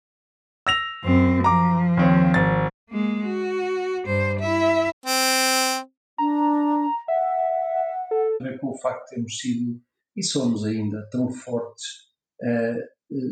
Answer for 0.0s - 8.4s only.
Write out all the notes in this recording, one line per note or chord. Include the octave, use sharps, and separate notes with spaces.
E6 A#6 F7
F#2 C4
F3 A#5 D6
D#2 C4 C#5
G#1 A6
G#3 A#3
F#4
G2 C5
E4 E5
C4
D4 A#5
E5 F#5
A4